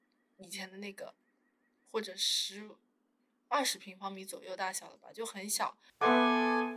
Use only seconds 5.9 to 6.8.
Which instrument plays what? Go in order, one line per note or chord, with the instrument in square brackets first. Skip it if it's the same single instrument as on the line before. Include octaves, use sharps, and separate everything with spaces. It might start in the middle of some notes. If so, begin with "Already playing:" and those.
[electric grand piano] B3 C6 D6 [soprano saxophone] A4 [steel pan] B4 E5 F#5 [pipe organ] G#5